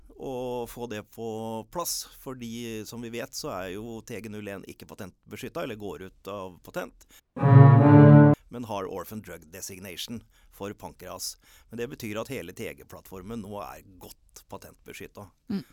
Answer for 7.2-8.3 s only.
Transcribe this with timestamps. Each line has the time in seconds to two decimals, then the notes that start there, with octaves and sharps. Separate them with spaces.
7.41 A#2 C#3
7.80 A2 D3